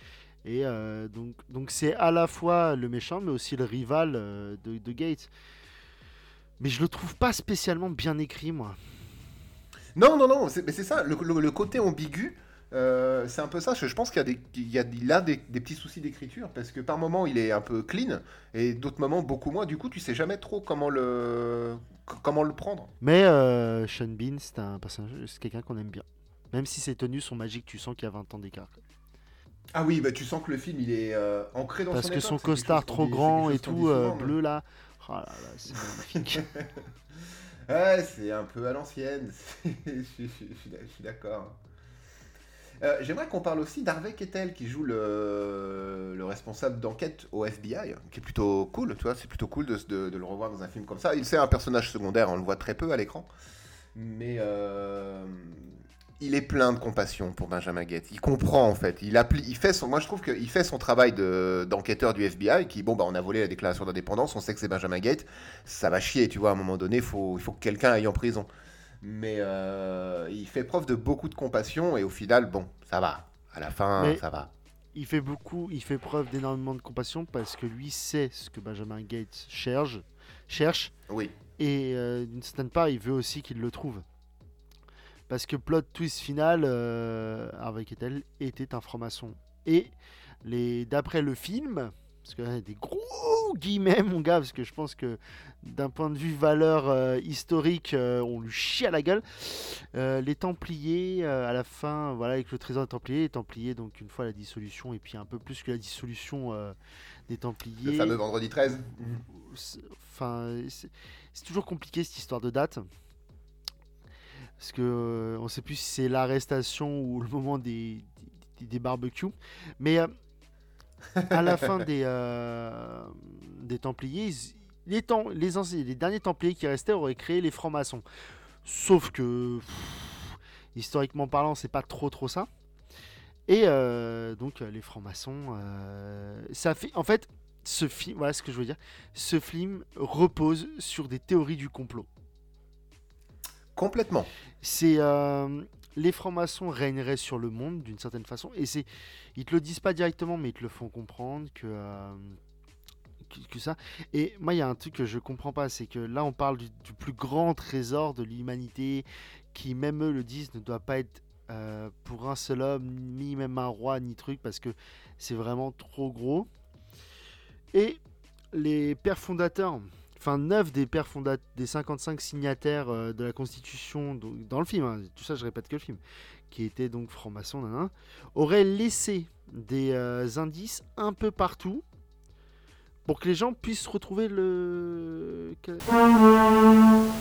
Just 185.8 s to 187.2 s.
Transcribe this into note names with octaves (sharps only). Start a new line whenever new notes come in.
A#3
A3